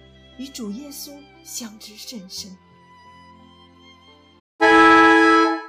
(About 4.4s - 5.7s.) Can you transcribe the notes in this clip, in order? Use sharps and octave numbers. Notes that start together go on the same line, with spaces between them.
E4 A4 G#5 B5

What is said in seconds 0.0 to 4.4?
与主耶稣相知甚深，